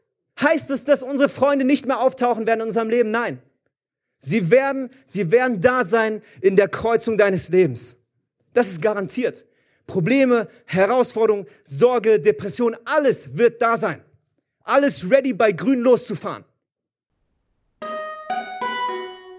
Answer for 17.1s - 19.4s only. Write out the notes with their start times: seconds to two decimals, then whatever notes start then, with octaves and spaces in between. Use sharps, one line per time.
17.82 D#5
18.30 F#5
18.61 B4
18.88 F#4